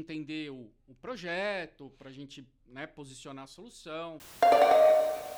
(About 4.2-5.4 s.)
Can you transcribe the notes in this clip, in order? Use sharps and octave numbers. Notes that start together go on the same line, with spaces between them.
F5
D5
F#5
D#5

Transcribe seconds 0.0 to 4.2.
entender o, o projeto, para a gente né, posicionar a solução,